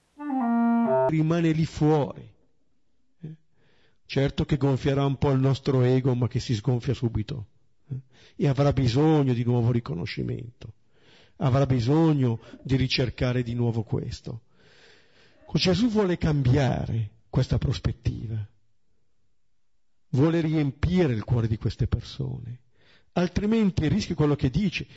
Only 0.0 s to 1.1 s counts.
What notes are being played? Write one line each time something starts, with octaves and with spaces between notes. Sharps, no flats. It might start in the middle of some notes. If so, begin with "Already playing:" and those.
D4
C4
A#3
C3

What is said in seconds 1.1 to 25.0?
rimane lì fuori. Eh? Certo che gonfierà un po' il nostro ego, ma che si sgonfia subito eh? e avrà bisogno di nuovo riconoscimento, avrà bisogno di ricercare di nuovo questo. Gesù vuole cambiare questa prospettiva, vuole riempire il cuore di queste persone, altrimenti rischia quello che dice,